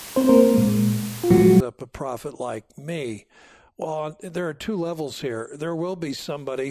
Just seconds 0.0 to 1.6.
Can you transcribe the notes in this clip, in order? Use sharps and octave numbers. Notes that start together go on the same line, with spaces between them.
C4 C5
A#3 A#4
A#2 G#3
F4
A#2 F3 F#3 G#3 F#4